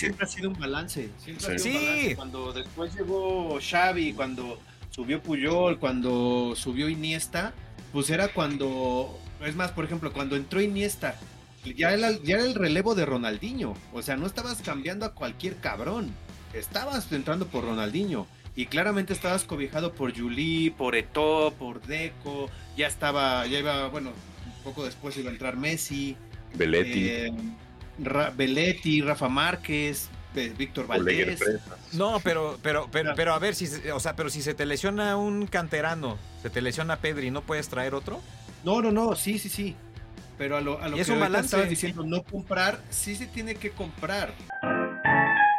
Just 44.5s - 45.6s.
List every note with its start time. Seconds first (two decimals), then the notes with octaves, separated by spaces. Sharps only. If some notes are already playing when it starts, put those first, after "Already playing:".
Already playing: G5
44.63 F3 A3 C4 D#4
45.05 C#3 E3 A3 C#4 A5
45.16 A5
45.27 A5
45.37 G#5